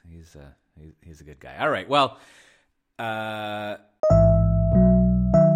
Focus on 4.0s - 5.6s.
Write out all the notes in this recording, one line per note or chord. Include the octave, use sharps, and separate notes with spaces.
D#5
A1 G#2 E3 E5
B1 B2 F#3
D#3 F#3 E5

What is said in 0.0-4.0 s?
He's uh he's, he's a good guy. All right. Well, uh,